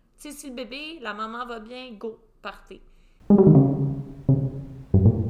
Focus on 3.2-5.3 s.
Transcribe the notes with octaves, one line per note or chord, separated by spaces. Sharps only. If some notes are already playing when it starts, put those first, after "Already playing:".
G#3
G3
D#3
C#3
C#3
G2
A#2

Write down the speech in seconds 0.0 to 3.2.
sais, si le bébé, la maman va bien, go, partez.